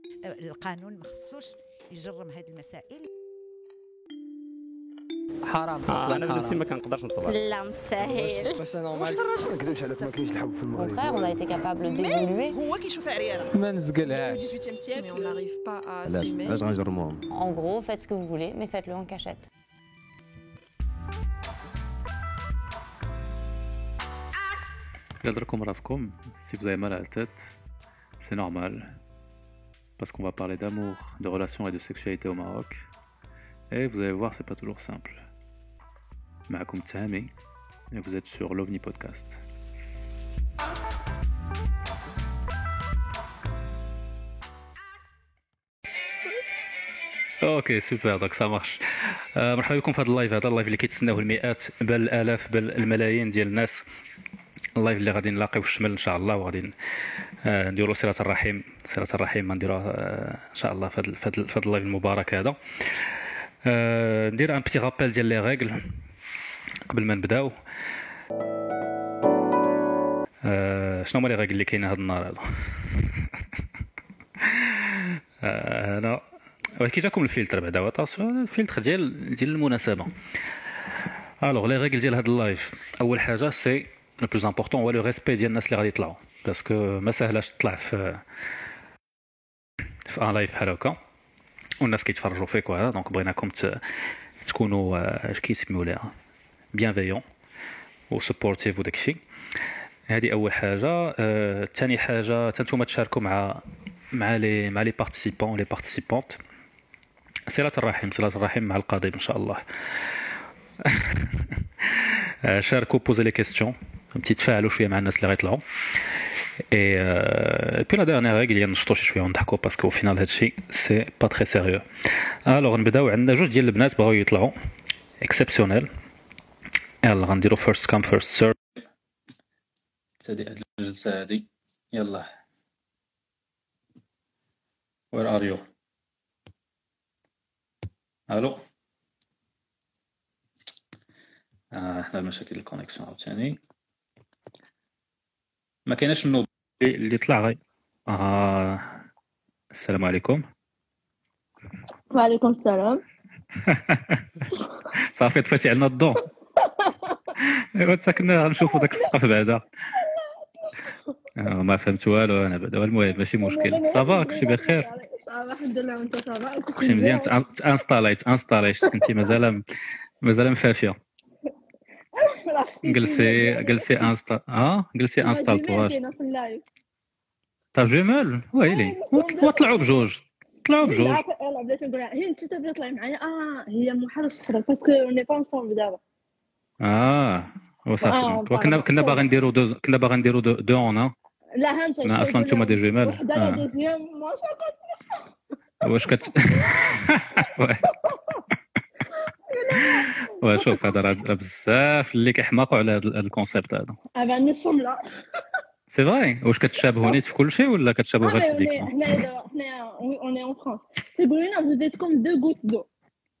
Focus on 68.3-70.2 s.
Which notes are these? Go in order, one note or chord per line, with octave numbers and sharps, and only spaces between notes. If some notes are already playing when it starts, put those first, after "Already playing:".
Already playing: A2 E3 B3 D5
E5
F#5
E5
A2 F#3 B3 D4 D5
B4
C#5